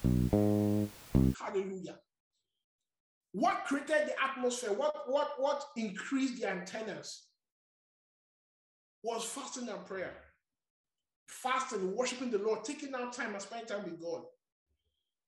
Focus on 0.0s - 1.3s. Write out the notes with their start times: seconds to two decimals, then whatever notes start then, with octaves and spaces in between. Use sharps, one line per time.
0.04 B1
0.33 G#2
1.15 C2